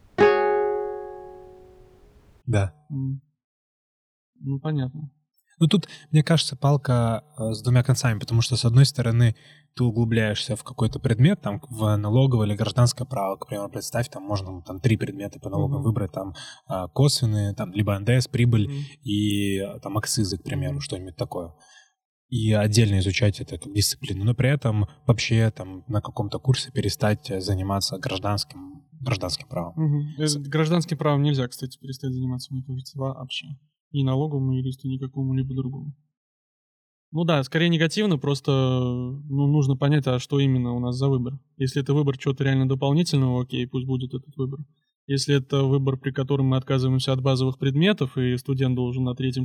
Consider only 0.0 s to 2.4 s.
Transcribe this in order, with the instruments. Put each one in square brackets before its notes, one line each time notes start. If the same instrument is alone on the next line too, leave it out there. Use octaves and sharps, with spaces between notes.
[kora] F#4 G#4 C#5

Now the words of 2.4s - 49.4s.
Да. Ну, понятно. Ну тут, мне кажется, палка э, с двумя концами, потому что, с одной стороны, ты углубляешься в какой-то предмет, там, в налоговое или гражданское право, к примеру, представь, там можно там три предмета по налогам mm-hmm. выбрать, там, а, косвенные, там, либо НДС, прибыль mm-hmm. и э, там акцизы, к примеру, mm-hmm. что-нибудь такое. И отдельно изучать это как дисциплину, но при этом вообще там на каком-то курсе перестать заниматься гражданским, гражданским правом. Mm-hmm. Гражданским правом нельзя, кстати, перестать заниматься, мне кажется, вообще ни налоговому юристу, ни какому-либо другому. Ну да, скорее негативно, просто ну, нужно понять, а что именно у нас за выбор. Если это выбор чего-то реально дополнительного, окей, пусть будет этот выбор. Если это выбор, при котором мы отказываемся от базовых предметов, и студент должен на третьем